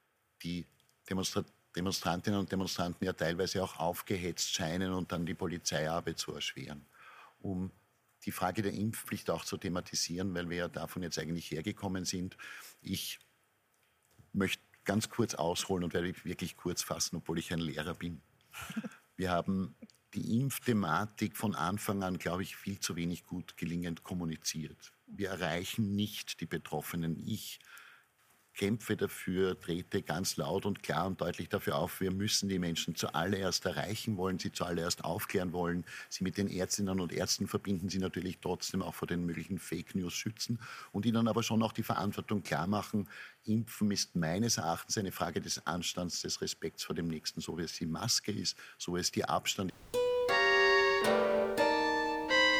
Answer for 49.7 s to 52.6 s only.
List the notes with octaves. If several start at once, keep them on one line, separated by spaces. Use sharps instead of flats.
B4
G4 C#5 F5 A#5
F2 D3 G3 A3 G4 A#4 B4
A#3 D#4 D5 A5 A#5
C5 B5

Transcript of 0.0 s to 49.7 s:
die Demonstra Demonstrantinnen und Demonstranten ja teilweise auch aufgehetzt scheinen und dann die Polizeiarbeit zu erschweren. Um die Frage der Impfpflicht auch zu thematisieren, weil wir ja davon jetzt eigentlich hergekommen sind. Ich möchte ganz kurz ausholen und werde wirklich kurz fassen, obwohl ich ein Lehrer bin. Wir haben die Impfthematik von Anfang an, glaube ich, viel zu wenig gut gelingend kommuniziert. Wir erreichen nicht die Betroffenen. Ich kämpfe dafür, trete ganz laut und klar und deutlich dafür auf, wir müssen die Menschen zuallererst erreichen wollen, sie zuallererst aufklären wollen, sie mit den Ärztinnen und Ärzten verbinden, sie natürlich trotzdem auch vor den möglichen Fake News schützen und ihnen aber schon auch die Verantwortung klar machen, Impfen ist meines Erachtens eine Frage des Anstands, des Respekts vor dem Nächsten, so wie es die Maske ist, so wie es die Abstand